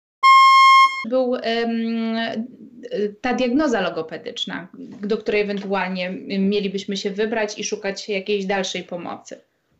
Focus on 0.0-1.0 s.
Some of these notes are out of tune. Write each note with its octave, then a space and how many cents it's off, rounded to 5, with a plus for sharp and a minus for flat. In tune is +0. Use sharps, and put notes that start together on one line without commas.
C6 +40